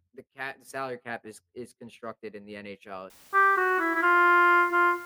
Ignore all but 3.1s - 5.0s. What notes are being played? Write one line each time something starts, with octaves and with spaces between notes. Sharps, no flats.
G4
F#4
E4
E4
F4
F4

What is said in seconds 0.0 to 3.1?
the cap the salary cap is is constructed in the NHL.